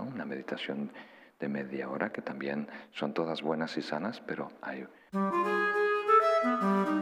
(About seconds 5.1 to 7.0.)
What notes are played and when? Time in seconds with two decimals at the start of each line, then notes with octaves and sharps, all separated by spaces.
5.13 G3
5.32 F4
5.44 G#4
5.74 G#4
6.07 A4
6.21 E5
6.43 B3
6.60 G3
6.86 D#4